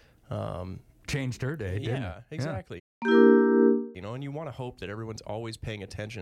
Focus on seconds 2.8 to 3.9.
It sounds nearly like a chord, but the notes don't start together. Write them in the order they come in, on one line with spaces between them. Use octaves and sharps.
A#3 G4 E4 A#4 D4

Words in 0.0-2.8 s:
um, Changed her day, yeah, exactly.